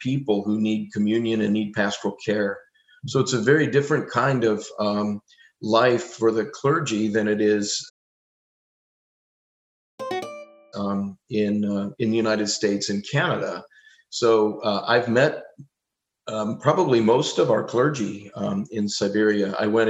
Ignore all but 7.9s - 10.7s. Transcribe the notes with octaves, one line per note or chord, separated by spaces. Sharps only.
C5
F#4
D5